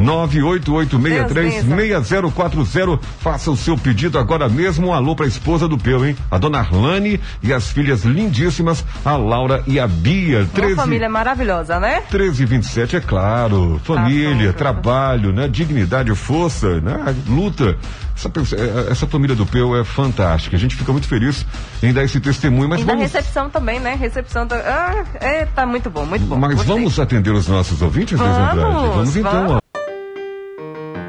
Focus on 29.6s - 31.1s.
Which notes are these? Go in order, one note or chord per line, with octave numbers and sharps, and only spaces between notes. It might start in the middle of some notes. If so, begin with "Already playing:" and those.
D5
G4
G4
D#3
D#3
F2